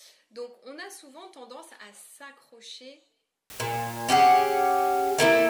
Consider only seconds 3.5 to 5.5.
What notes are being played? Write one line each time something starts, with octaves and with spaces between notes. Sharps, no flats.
A#2
C#4 G4 G#4 F#5
A3 A#3 C4 E4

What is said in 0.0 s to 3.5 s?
Donc on a souvent tendance à s'accrocher